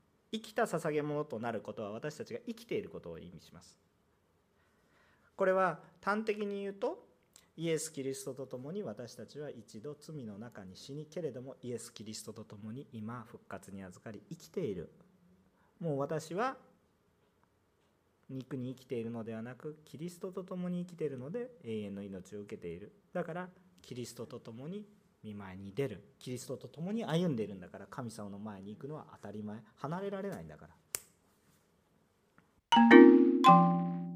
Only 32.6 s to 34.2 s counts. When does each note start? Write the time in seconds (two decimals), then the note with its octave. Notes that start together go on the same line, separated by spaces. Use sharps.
32.72 A#3 A#5
32.91 C4 C#4 D#4 F4 A#4
33.44 F3 G5 C6